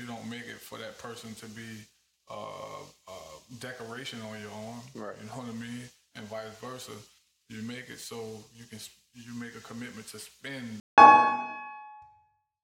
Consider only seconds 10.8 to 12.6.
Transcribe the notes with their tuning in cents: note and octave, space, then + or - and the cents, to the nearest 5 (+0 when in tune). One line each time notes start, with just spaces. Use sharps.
G#5 +35 C#6 +0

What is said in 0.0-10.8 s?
don't make it for that person to be uh, uh, decoration on your arm. Right. You know what I mean? And vice versa. You make it so you can you make a commitment to spend